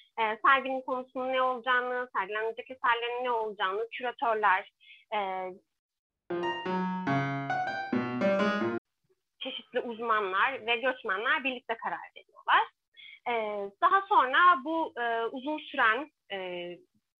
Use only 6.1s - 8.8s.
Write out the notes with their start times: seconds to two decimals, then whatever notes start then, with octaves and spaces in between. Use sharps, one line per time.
6.30 F3
6.43 A#5
6.65 F#3
7.07 C#3
7.50 F#5
7.67 G5
7.93 B2
8.21 G3
8.39 G#3
8.61 A#2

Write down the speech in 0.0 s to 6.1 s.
E, serginin konusunun ne olacağını, sergilenecek eserlerin ne olacağını küratörler, e,